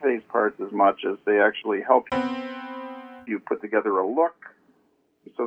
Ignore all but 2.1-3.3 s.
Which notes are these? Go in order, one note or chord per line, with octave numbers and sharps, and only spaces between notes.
B3 C4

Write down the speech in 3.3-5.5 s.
you put together a look. So